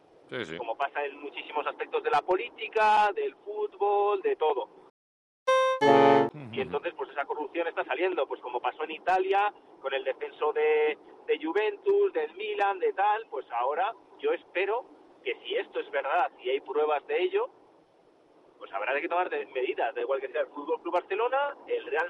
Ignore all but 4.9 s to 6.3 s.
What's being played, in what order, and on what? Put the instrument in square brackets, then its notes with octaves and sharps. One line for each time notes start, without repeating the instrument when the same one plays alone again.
[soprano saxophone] C5
[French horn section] A#2 C#3 [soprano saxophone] A4